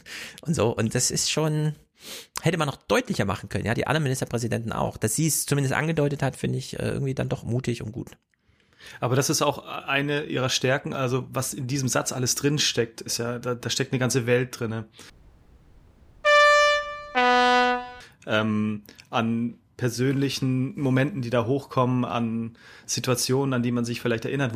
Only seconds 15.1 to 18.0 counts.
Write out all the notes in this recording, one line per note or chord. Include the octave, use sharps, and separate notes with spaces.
D5
B3